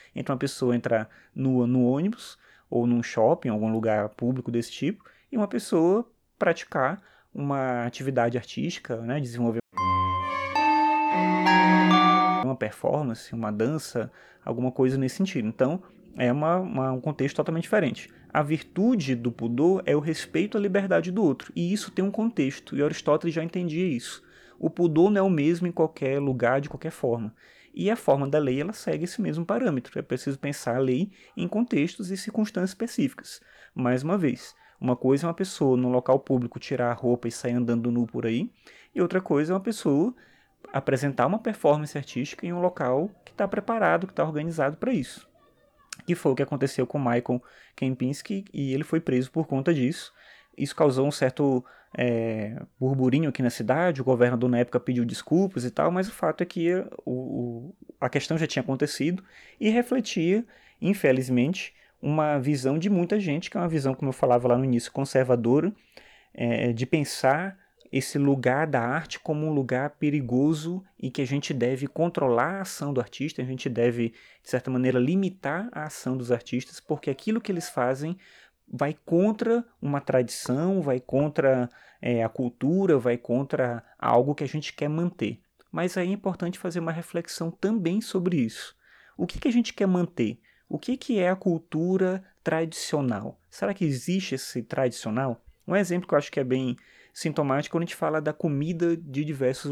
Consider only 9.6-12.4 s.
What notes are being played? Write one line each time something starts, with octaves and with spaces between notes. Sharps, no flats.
F#2 C6
C#5 D5
D#4 A5
F3 F#3 D#4
G5 A#5 G#6
F#5 D6